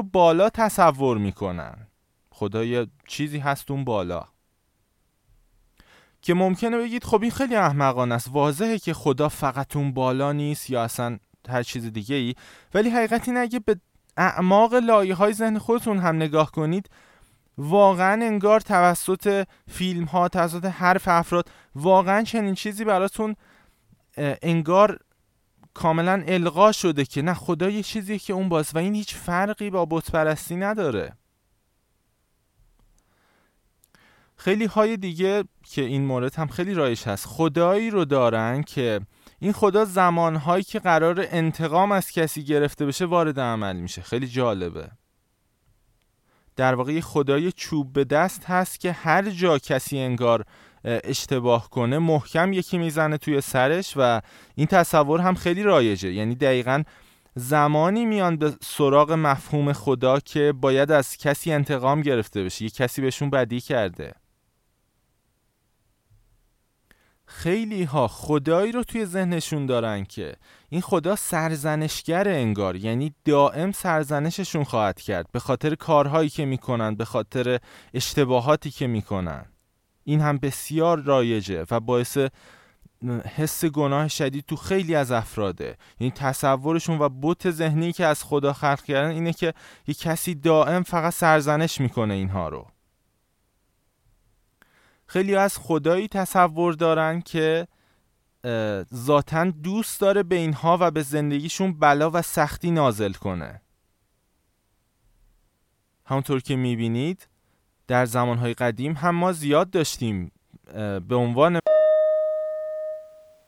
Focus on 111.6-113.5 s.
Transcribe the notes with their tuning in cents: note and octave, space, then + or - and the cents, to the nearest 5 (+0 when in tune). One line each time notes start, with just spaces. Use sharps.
D#5 +0